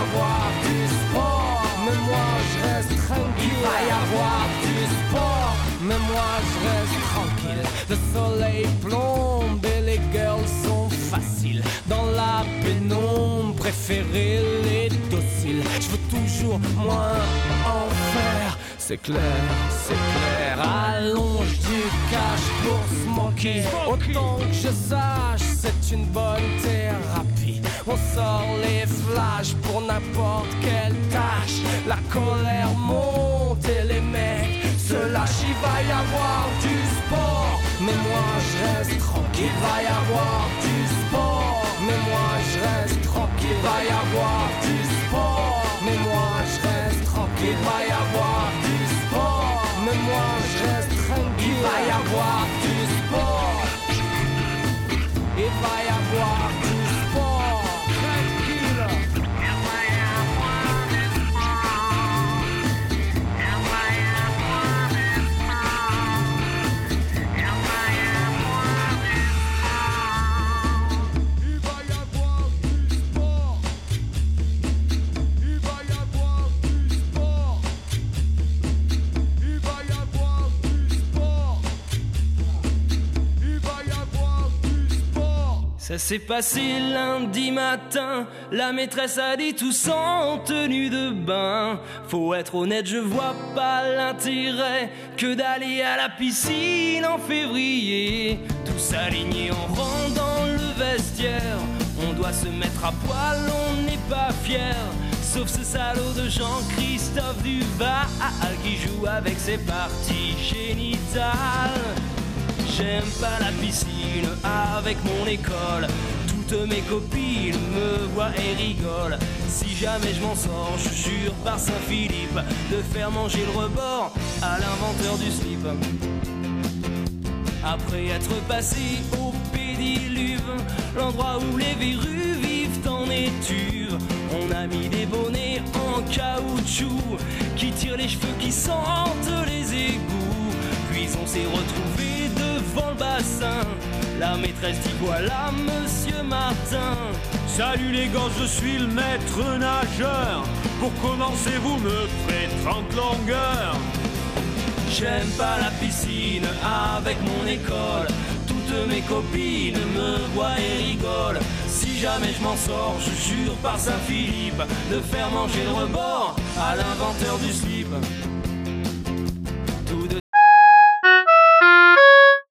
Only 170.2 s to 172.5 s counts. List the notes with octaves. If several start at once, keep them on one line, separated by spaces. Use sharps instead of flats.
G#5
F#4
E5
F4
C#5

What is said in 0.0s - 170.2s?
avoir du sport, mais moi je reste tranquille. Il va y avoir du sport, mais moi je reste tranquille. Le soleil plombe et les girls sont faciles. Dans la pénombre, préférer les dociles. Je veux toujours moins en faire. C'est clair, c'est clair. Allonge du cash pour se manquer. Autant que je sache, c'est une bonne thérapie. On sort les flashs pour n'importe quelle tâche. La colère monte et les mecs lâche, il va y avoir du sport. Mais moi je reste tranquille, il va y avoir du sport. Mais moi je reste tranquille, il va y avoir du sport. Mais moi je reste tranquille, il va y avoir du sport. Mais moi je reste tranquille, il va y avoir du sport. Il va y s'est passé lundi matin, la maîtresse a dit tous en tenue de bain. Faut être honnête, je vois pas l'intérêt que d'aller à la piscine en février. Tous alignés, on rentre dans le vestiaire. On doit se mettre à poil, on n'est pas fier. Sauf ce salaud de Jean-Christophe Duval qui joue avec ses parties génitales. J'aime pas la piscine avec mon école. Toutes mes copines me voient et rigolent. Si jamais je m'en sors, je jure par Saint-Philippe de faire manger le rebord à l'inventeur du slip. Après être passé au pédiluve, l'endroit où les verrues vivent en étuve, on a mis des bonnets en caoutchouc qui tirent les cheveux qui sentent les égouts. Puis on s'est retrouvés bassin. La maîtresse dit voilà, monsieur Martin. Salut les gars, je suis le maître nageur. Pour commencer, vous me ferez 30 longueurs. J'aime pas la piscine avec mon école. Toutes mes copines me voient et rigolent. Si jamais je m'en sors, je jure par Saint-Philippe de faire manger le rebord à l'inventeur du slip. De